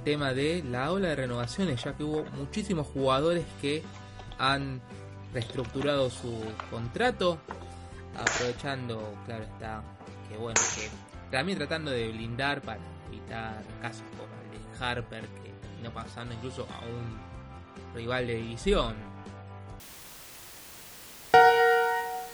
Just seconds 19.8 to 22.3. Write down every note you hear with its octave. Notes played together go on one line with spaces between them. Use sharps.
A#4 F#5